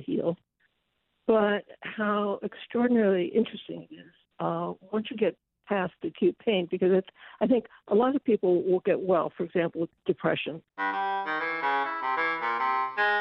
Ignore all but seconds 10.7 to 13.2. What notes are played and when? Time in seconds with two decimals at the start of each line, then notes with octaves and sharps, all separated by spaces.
10.78 G2
10.92 G3
11.25 D#3
11.40 E3
11.62 C#3
11.85 E4
12.02 C3
12.17 E3
12.42 A#2
12.59 C3
12.98 G#3